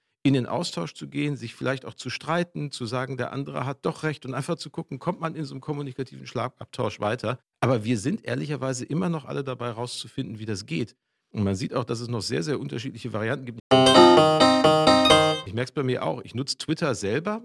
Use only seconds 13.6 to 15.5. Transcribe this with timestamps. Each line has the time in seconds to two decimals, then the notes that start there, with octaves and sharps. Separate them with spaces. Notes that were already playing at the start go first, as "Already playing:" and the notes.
13.71 C3
13.86 C5 C6
13.95 F3 C4 D#4
14.17 D#3
14.40 C4 D#4
14.64 D#3
14.87 C4 D#4
15.05 D#6
15.10 D#3 C5 C6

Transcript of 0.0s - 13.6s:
in den Austausch zu gehen, sich vielleicht auch zu streiten, zu sagen, der andere hat doch recht und einfach zu gucken, kommt man in so einem kommunikativen Schlagabtausch weiter. Aber wir sind ehrlicherweise immer noch alle dabei, rauszufinden, wie das geht. Und man sieht auch, dass es noch sehr, sehr unterschiedliche Varianten gibt.